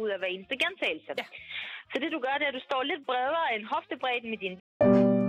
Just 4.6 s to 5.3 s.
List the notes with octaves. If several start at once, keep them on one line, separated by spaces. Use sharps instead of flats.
B2 G3 D5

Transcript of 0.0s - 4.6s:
ud af hver eneste gentagelse. Ja. Så det du gør, det er, at du står lidt bredere end hoftebredden med dine